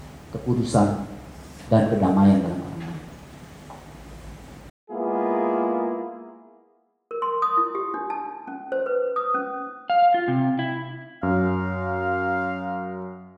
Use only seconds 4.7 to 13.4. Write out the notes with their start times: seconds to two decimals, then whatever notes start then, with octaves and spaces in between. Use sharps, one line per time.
4.90 G#3 A#3 B3 E4 F4 G#4
7.11 A#4
7.22 C6
7.42 D#6
7.57 E4
7.75 G4
7.94 D4
8.10 A5
8.47 C#4
8.72 C5
8.86 B4
9.16 D#6
9.34 C#4
9.90 F5
10.14 F4
10.28 C3
10.59 E4
11.23 F#2 F5